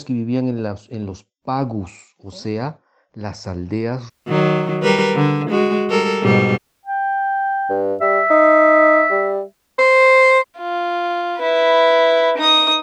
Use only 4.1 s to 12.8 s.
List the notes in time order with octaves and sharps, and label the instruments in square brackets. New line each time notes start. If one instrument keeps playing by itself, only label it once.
[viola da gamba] D#3 F#3
G3 A#4 B4
D3
G#3 F#4
G3 A4 A#4
G#2 B2 G3
[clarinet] G5
[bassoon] G2
[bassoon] G3 [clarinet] E5
[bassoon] D#4
G3
[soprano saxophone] C5
[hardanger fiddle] F4
E4 B4
D#4 D#6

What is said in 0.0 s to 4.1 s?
que vivían en en los pagus, o sea, las aldeas